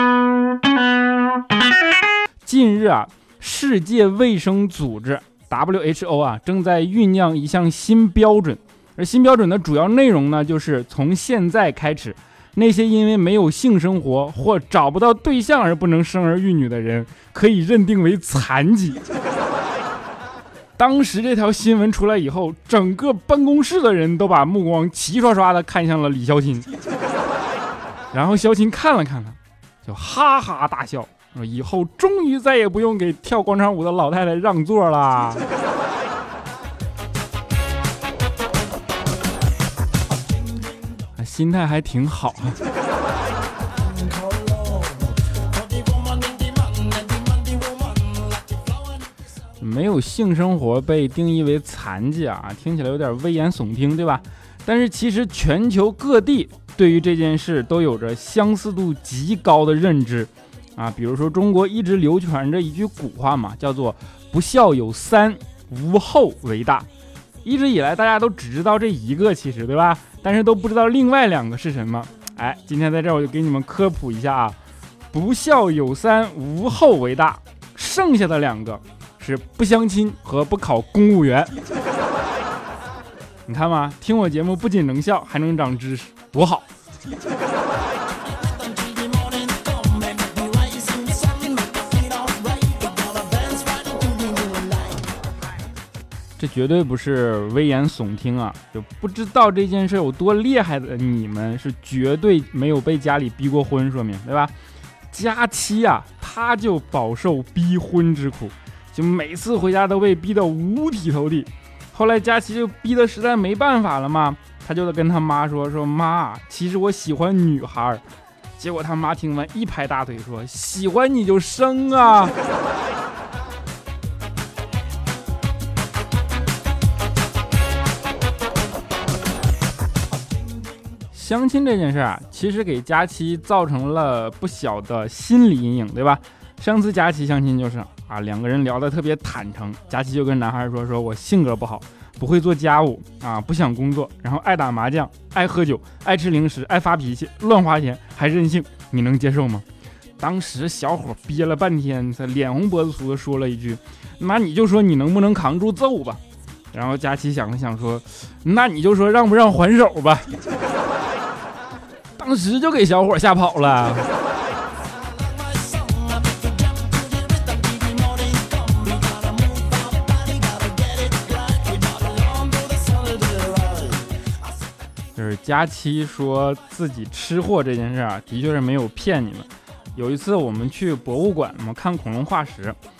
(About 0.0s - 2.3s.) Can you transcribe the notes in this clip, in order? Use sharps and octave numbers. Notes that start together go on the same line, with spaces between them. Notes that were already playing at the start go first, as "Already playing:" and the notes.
Already playing: B3
C#4
B3
G#3
B3
F#4
E4
F#4
G#4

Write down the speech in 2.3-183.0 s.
近日啊，世界卫生组织 WHO 啊正在酝酿一项新标准，而新标准的主要内容呢，就是从现在开始。那些因为没有性生活或找不到对象而不能生儿育女的人，可以认定为残疾。当时这条新闻出来以后，整个办公室的人都把目光齐刷刷的看向了李孝钦。然后孝钦看了看他，就哈哈大笑，说：“以后终于再也不用给跳广场舞的老太太让座啦。”心态还挺好。没有性生活被定义为残疾啊，听起来有点危言耸听，对吧？但是其实全球各地对于这件事都有着相似度极高的认知啊。比如说中国一直流传着一句古话嘛，叫做“不孝有三，无后为大”。一直以来大家都只知道这一个，其实对吧？但是都不知道另外两个是什么。哎，今天在这儿我就给你们科普一下啊，不孝有三，无后为大。剩下的两个是不相亲和不考公务员。你看嘛，听我节目不仅能笑，还能长知识，多好。这绝对不是危言耸听啊！就不知道这件事有多厉害的你们是绝对没有被家里逼过婚，说明对吧？佳期啊，他就饱受逼婚之苦，就每次回家都被逼得五体投地。后来佳期就逼得实在没办法了嘛，他就得跟他妈说：“说妈，其实我喜欢女孩。”结果他妈听完一拍大腿说：“喜欢你就生啊！”相亲这件事啊，其实给佳琪造成了不小的心理阴影，对吧？上次佳琪相亲就是啊，两个人聊得特别坦诚，佳琪就跟男孩说：“说我性格不好，不会做家务啊，不想工作，然后爱打麻将，爱喝酒，爱吃零食，爱发脾气，乱花钱，还任性，你能接受吗？”当时小伙憋了半天，他脸红脖子粗的说了一句：“那你就说你能不能扛住揍吧。”然后佳琪想了想说：“那你就说让不让还手吧。”当时就给小伙吓跑了。就是佳期说自己吃货这件事啊，的确是没有骗你们。有一次我们去博物馆嘛看恐龙化石，